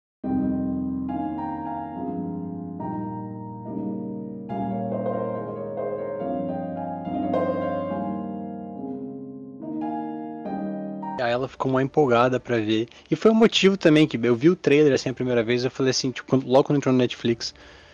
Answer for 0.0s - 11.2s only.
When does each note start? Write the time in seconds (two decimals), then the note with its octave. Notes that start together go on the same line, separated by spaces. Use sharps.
0.24 F2 C3 D#3 G3 C4 D#5 G5
1.09 D#3 A#3 C#4 F5 G#5
1.38 G5 A#5
1.65 F5 G#5
1.94 G2 F3 G#3 C4
2.79 A#2 G3 A#3 D#4 G5 A#5
3.65 C#3 G3 A#3 D#4
4.49 A#2 G3 A#3 C#4 F5 G#5
4.70 C#5 F5
4.92 C5 D#5
5.06 C5
5.13 A#4 C#5
5.35 D#3 G#3 D#4 A#4 C#5
5.48 D#5
5.56 A#4 C#5
5.77 G#4 C5
5.98 A#4 C#5
6.19 G2 F3 C4 C#5 F5
6.48 D#5 G5
6.76 F5 G#5
7.05 G2 F3 C4 D#4 F5
7.14 D#5
7.23 C#5 F5
7.33 C5 D#5
7.61 C#5 F5
7.89 D#3 G3 A#3 F5 G#5
8.75 C#3 G#3 C4
9.60 D#3 A#3 D#4
9.81 F5 G#5
10.45 D#3 G3 C#4 D#5 G5
11.02 G5 A#5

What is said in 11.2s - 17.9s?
Aí ela ficou mais empolgada para ver. E foi um motivo também que eu vi o trailer assim a primeira vez, eu falei assim, tipo, logo quando entrou no Netflix,